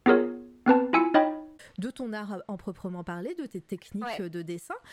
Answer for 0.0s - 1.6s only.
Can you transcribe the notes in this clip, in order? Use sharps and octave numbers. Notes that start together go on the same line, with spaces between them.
B3 F4 G#4 A#4 C#5
B3 C4 B4 A5
E4 F4 G#5 E6 C#7
D#4 C#5 D#5 G5 B5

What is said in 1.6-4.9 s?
de ton art en proprement parler, de tes techniques de dessin,